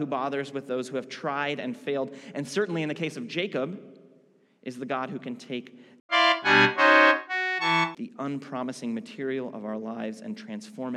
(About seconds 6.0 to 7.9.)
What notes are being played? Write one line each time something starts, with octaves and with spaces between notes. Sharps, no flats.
E4 D5 F5 C6
B2 G3 D4 F#5 G#5
C#4 D#4 F#4 C5 C#5
F#4
E3 A5 C#6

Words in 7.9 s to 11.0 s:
the unpromising material of our lives and transform